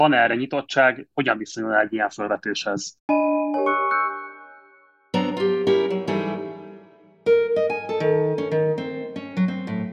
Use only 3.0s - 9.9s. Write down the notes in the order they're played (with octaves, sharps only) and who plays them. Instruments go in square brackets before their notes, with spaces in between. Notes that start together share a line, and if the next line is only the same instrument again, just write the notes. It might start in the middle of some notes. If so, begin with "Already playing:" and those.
[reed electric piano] D4 [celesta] D#5 B5 D#7 [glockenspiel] G#5
[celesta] G4 A#4 C#5 [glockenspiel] G#5
[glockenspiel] C#6 [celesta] E6 F#6 C#7
[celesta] E6 G6 C#7 [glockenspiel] F#6
[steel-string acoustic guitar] F#3 B3 C4 D4 A#5
F4 G4
C#4 E4 G4 A#4
F#3
E3 G3 A3 D#4 E4 G#4
A#4
D#5
G#5
A4
D#3
C#4
D#3
C4
C#4
F#3
C4
A2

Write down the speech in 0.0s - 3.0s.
Van erre nyitottság? Hogyan viszonyul egy ilyen felvetéshez?